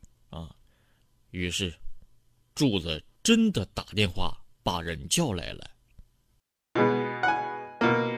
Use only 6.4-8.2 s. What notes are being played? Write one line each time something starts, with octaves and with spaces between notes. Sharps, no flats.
B2 G#3 B3
F#5
G#5
B2 A#3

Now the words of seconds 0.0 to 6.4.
啊！于是，柱子真的打电话把人叫来了，